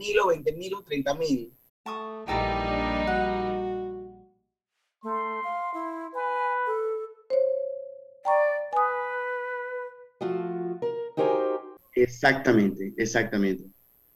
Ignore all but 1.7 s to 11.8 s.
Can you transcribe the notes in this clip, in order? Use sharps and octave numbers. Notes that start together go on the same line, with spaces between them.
A3 A5 C#6 D#6
A#1 E3 G3 D#4 G4 A4 A#5
D4
F#4 F#5
A3 C6
F5
E4
B4 G#5
A4
C5 C#5
D5 G5 A#5 C#6
B4 G#5 D#6
F3 A3 F4 F#4
A#4
D#4 F#4 G4 A#4 C5 G#5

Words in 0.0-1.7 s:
mil o 20 mil o 30 mil.